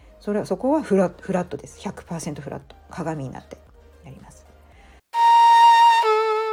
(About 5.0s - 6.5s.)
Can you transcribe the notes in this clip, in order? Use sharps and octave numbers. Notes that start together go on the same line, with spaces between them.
A#5
A4